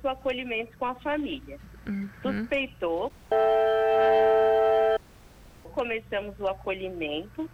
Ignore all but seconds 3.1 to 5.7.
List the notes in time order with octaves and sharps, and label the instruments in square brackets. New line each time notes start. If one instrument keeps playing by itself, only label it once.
[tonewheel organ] A4 E5 G5